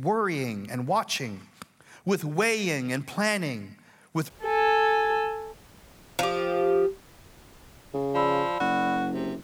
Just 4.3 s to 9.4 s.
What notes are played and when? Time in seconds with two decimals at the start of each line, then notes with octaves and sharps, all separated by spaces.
4.43 A4 G#5
6.19 F3 G4
7.94 C#3
8.14 F3 D5 B5 E6
8.60 F#1 F#4
9.14 C3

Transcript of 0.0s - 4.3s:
worrying and watching, with weighing and planning, with